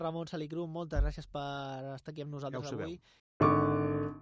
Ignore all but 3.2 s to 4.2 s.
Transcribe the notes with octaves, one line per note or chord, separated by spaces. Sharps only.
G#1 D3 C#6 D6